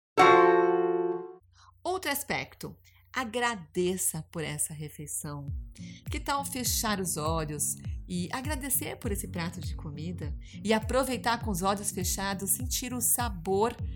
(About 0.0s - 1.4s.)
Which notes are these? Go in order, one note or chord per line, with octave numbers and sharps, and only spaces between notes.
F3 F#4 A4